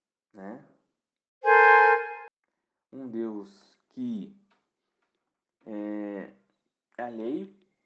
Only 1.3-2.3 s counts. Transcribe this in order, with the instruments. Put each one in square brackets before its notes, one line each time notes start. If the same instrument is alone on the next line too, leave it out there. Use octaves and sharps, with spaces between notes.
[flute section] A4 A#4 C5 G#5